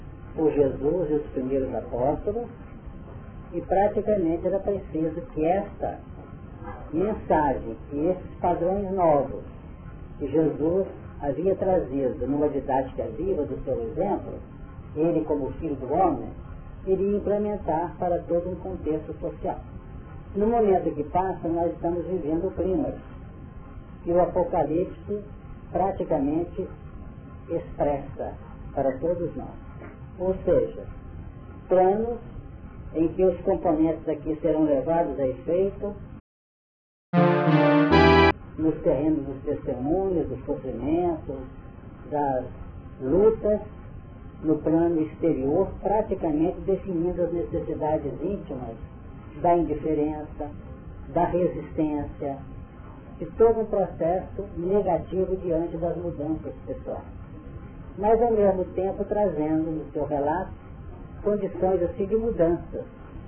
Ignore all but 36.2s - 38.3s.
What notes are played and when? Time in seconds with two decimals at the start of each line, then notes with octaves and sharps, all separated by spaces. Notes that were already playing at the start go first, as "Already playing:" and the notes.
37.13 D3 F3
37.46 D#3 D4
37.90 E2 E4 G4 G#5 B5 D7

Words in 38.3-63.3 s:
nos terrenos dos testemunhos, dos sofrimentos, das lutas no plano exterior, praticamente definindo as necessidades íntimas da indiferença, da resistência, de todo um processo negativo diante das mudanças pessoais. Mas ao mesmo tempo trazendo no seu relato condições assim de mudanças.